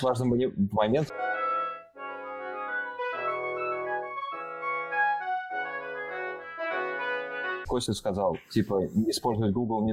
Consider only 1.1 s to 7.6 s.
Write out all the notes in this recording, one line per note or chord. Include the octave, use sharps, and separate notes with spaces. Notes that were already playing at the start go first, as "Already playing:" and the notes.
Already playing: G#2 E3 C#4
F#5
E5
G#2 F#3 C#4 C#5
B4
G#4
F#4
G#4
B4
B4
B4
E2 B2 B3 E5
C#6
C#6
E6
C#6
B5
G#5
C#6
C#6
C#3 E3 C#4 E6
C#6
G#5
F#5
E2 C#3 E3 F#5
C#5
B4
G#4
E4
F#4
E4
E4
C#3 E3 B3 F#4
B4
B4
F#4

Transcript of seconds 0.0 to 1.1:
важный момент,